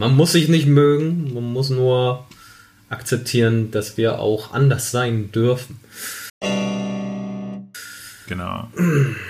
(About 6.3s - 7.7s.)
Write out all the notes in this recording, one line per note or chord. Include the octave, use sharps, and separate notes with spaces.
C2 B2 D3 D4